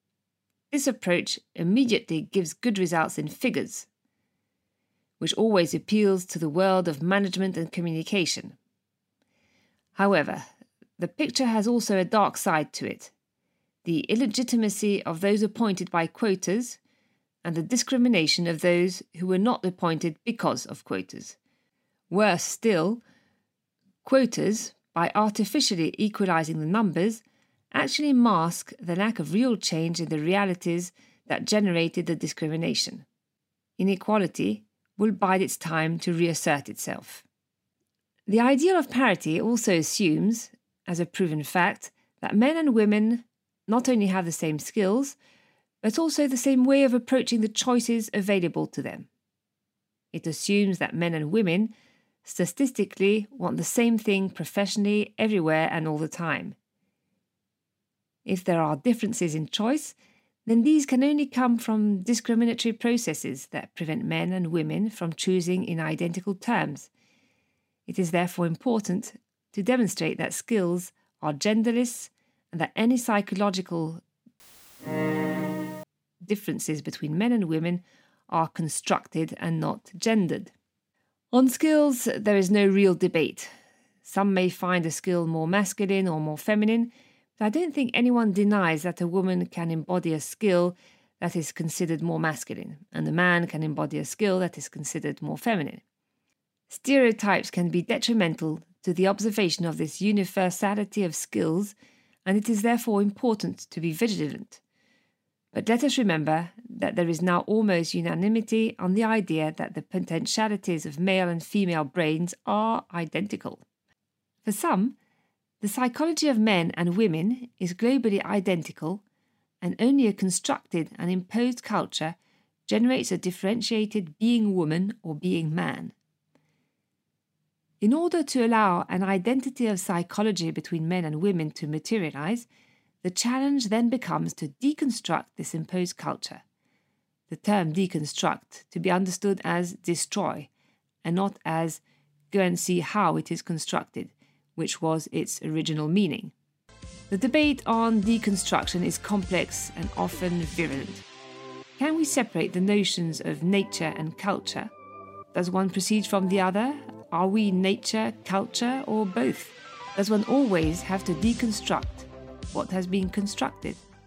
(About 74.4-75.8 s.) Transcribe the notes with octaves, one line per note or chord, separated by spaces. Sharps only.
C3 D#3 F#3 D#4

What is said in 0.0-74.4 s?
This approach immediately gives good results in figures, which always appeals to the world of management and communication. However, the picture has also a dark side to it the illegitimacy of those appointed by quotas and the discrimination of those who were not appointed because of quotas. Worse still, quotas, by artificially equalizing the numbers, actually mask the lack of real change in the realities that generated the discrimination. Inequality will bide its time to reassert itself. The ideal of parity also assumes, as a proven fact that men and women not only have the same skills, but also the same way of approaching the choices available to them. It assumes that men and women statistically want the same thing professionally, everywhere, and all the time. If there are differences in choice, then these can only come from discriminatory processes that prevent men and women from choosing in identical terms. It is therefore important to demonstrate that skills are genderless and that any psychological